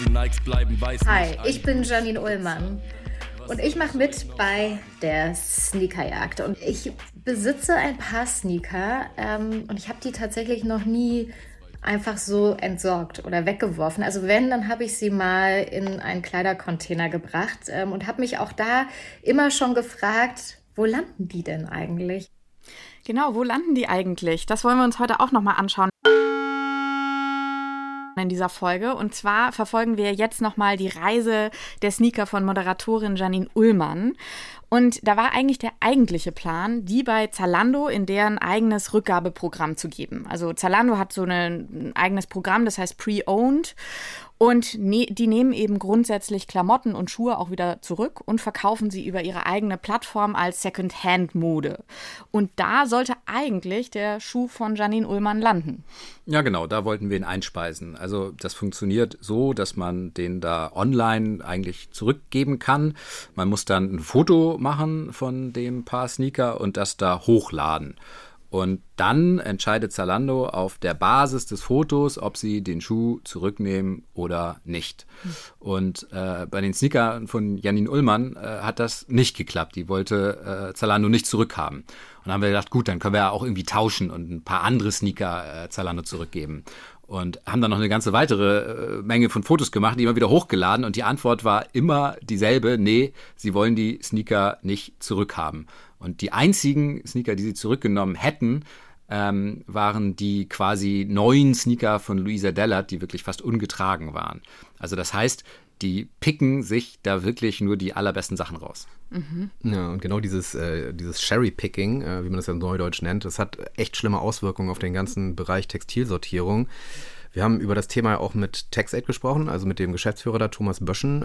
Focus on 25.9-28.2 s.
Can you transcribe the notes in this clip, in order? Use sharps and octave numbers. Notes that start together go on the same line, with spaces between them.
C#4 A4